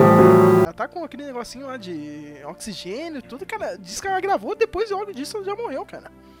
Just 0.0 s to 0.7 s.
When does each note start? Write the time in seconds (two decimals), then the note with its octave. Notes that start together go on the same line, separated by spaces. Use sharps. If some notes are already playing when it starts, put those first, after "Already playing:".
Already playing: A2 E3 F3 G3
0.19 F#3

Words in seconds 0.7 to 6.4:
Ela tá com aquele negocinho lá de oxigênio e tudo, cara. Diz que ela gravou, depois logo disso ela já morreu, cara.